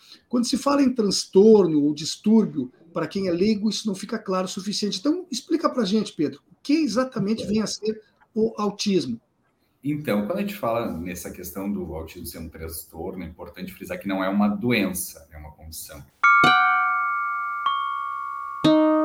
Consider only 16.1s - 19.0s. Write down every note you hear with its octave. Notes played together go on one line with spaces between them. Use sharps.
D6 F6 C#7
F#5 G5
C#6
D#4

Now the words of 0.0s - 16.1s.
Quando se fala em transtorno ou distúrbio, para quem é leigo, isso não fica claro o suficiente. Então, explica para a gente, Pedro, o que exatamente vem a ser o autismo? Então, quando a gente fala nessa questão do autismo ser um transtorno, é importante frisar que não é uma doença, é uma condição.